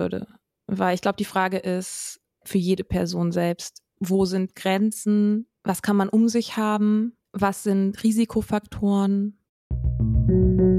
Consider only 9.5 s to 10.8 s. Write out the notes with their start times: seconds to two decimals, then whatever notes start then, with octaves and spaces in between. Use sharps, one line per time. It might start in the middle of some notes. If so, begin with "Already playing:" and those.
9.71 B1
9.84 B1
10.00 A2
10.14 B1
10.29 F#3
10.43 B1
10.59 F#3